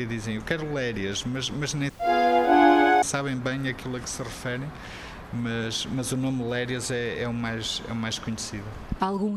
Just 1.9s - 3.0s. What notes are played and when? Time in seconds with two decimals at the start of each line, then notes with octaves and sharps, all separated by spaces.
2.04 B3 F4 G#4 F5
2.46 D4 F4 G#4 F#5